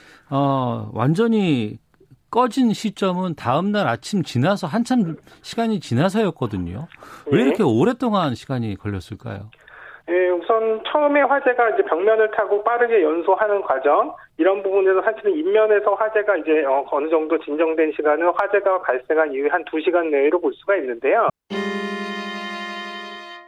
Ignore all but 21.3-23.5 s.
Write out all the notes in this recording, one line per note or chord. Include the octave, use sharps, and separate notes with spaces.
G3 G#3 F4 D#5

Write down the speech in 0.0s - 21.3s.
어 완전히 꺼진 시점은 다음 날 아침 지나서 한참 시간이 지나서였거든요. 왜 예. 이렇게 오랫동안 시간이 걸렸을까요? 예, 우선 처음에 화재가 이제 벽면을 타고 빠르게 연소하는 과정 이런 부분에서 사실은 인면에서 화재가 이제 어, 느 정도 진정된 시간은 화재가 발생한 이후에 한 2시간 내로 볼 수가 있는데요.